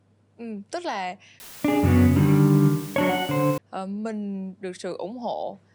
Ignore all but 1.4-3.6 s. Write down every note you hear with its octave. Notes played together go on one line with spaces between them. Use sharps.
D4 G#4
F#2 C#3 F#3 B3
D3 D#3 G3
F#3 D4 C#5
F#5
D3 C5